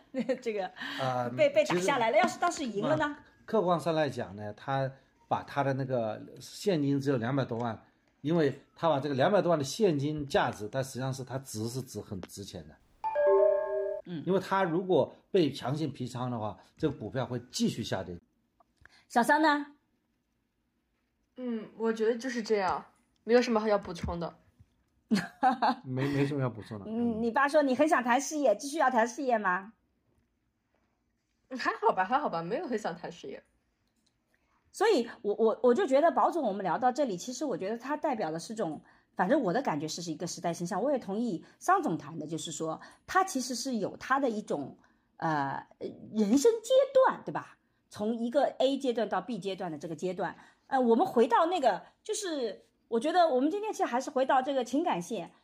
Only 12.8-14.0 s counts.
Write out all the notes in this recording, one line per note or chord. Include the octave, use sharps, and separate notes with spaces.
A5
D5
G4
D#5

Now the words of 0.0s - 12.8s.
这个啊被被打下来了。要是当时赢了呢？客观上来讲呢，他把他的那个现金只有两百多万，因为他把这个两百多万的现金价值，但实际上是它值是值很值钱的。